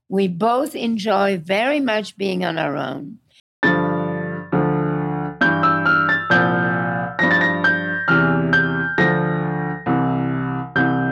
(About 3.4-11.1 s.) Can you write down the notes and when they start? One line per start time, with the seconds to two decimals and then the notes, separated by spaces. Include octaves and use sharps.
3.63 G2 D3 F3 A6
4.52 D2 D3 F3
5.41 G2 E3 G6
5.63 E6
5.86 F6
6.09 A6
6.30 C2 A#2 F3 G6
7.19 G2 F3 A#6
7.31 A6
7.41 A#6
7.64 G6
8.08 E2 C3 E3 F6
8.53 G6
8.98 D2 D3 F3 A#6
9.86 C2 C3 E3
10.75 C2 C3 E3 G6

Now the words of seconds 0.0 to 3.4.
We both enjoy very much being on our own.